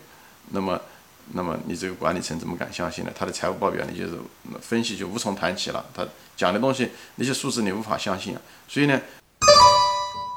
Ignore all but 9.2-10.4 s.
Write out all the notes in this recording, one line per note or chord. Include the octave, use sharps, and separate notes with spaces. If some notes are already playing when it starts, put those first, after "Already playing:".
D#6
D5
D6
B5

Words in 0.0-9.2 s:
那么，那么你这个管理层怎么敢相信呢？他的财务报表你就是分析就无从谈起了。他讲的东西那些数字你无法相信啊。所以呢，